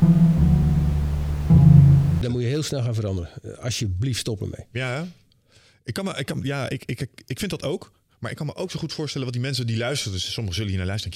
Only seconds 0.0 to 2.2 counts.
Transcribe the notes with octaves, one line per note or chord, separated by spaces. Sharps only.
E3 F3
D2
F2 C#3 E3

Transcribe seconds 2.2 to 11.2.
dan moet je heel snel gaan veranderen. Alsjeblieft stoppen mee. Ja, ik kan me, ik kan, ja, ik, ik, ik, ik vind dat ook. Maar ik kan me ook zo goed voorstellen wat die mensen die luisteren. Dus sommigen zullen hier naar luisteren.